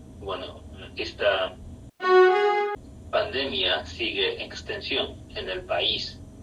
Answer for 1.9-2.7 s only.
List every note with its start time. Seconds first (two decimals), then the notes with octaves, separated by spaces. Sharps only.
2.03 F#4
2.32 G#4